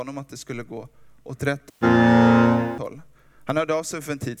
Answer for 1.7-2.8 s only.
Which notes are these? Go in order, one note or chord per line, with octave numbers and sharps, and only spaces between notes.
F2 A#2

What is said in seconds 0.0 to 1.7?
honom att det skulle gå åt rätt